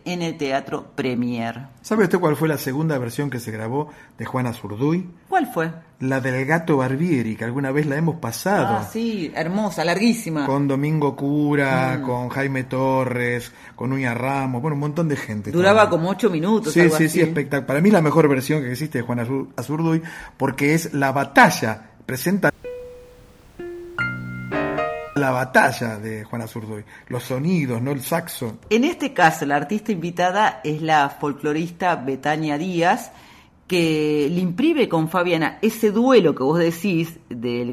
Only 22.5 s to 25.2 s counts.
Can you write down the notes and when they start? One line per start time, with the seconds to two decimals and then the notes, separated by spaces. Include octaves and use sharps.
22.64 B4
23.60 F4
23.98 B1 F6 C7
24.52 D#2 D3 G4 C#5 D#5 E5
24.78 A#4 D#5 F5 D#6